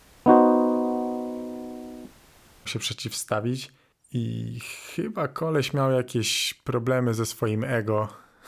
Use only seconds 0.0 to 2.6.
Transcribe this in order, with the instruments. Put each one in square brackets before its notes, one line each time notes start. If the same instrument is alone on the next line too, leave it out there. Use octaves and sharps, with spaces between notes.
[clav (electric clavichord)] B3 D#4 F#4 C5